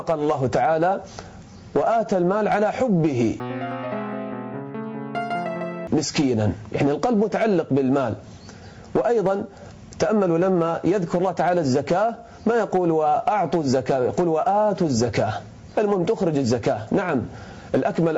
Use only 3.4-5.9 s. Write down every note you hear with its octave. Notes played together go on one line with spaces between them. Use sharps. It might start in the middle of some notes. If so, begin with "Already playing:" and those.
Already playing: B2
C4
F5
C4
D#5
G#3 E5
C4
B2
C#3
A3
C#3
A3 F5
F3 F5
E5
F3
E5